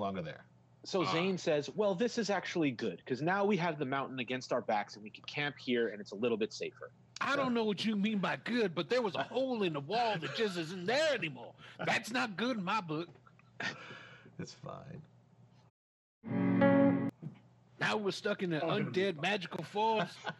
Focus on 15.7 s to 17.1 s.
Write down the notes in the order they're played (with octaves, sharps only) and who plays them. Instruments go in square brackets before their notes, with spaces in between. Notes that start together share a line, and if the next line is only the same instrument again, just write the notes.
[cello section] A#2 C#3 F#3
[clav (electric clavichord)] C#4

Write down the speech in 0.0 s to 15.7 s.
longer there. So Ah. Zane says, "Well, this is actually good because now we have the mountain against our backs, and we can camp here, and it's a little bit safer." I don't know what you mean by good, but there was a hole in the wall that just isn't there anymore. That's not good in my book. It's fine.